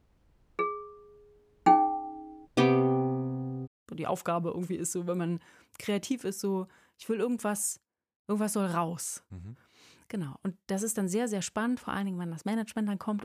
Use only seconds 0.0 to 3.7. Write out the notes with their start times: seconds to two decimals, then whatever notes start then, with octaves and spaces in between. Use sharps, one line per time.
0.59 G#4
1.66 C#4 D#4 G#4 G5
2.57 C3 B3 G4 G5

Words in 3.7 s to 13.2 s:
die Aufgabe irgendwie ist so, wenn man kreativ ist, so, ich will irgendwas, irgendwas soll raus. Mhm. Genau. Und das ist dann sehr, sehr spannend, vor allen Dingen, wenn das Management dann kommt